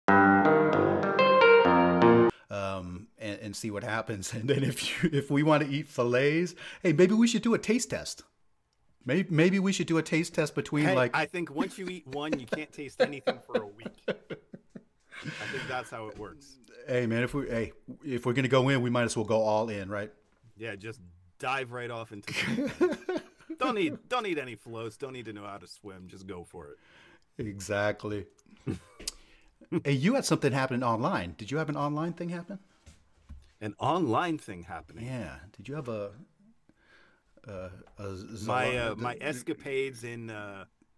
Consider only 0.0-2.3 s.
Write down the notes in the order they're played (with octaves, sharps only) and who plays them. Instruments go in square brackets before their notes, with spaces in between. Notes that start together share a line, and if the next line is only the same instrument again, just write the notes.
[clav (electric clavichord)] G2
D#3
G1
G3
C5
A#4
F2
A#2